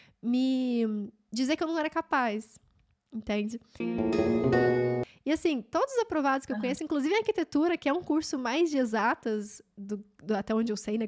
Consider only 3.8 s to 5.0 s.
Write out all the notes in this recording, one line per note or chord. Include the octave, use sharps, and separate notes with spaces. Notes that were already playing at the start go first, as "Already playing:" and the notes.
Already playing: F3 A#3 D#4
A2
G#4
A2
A#2
C3
B2 F#4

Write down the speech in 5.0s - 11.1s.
E assim, todos os aprovados que eu conheço, inclusive a arquitetura, que é um curso mais de exatas, do, do, até onde eu sei, né?